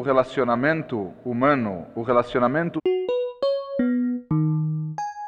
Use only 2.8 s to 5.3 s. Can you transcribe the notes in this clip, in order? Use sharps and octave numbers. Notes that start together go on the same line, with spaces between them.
F#4
B4
C#5
B3
D#3
G#5